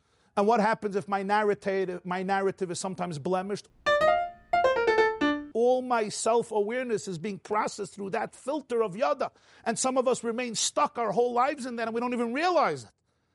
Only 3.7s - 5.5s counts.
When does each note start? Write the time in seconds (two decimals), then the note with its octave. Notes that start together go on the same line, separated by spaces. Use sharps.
3.86 D5
4.01 D#5
4.08 F5
4.53 F5
4.64 C5
4.76 A#4
4.87 A4
4.98 A4
5.21 D4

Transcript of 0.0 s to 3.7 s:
And what happens if my narrative, my narrative is sometimes blemished?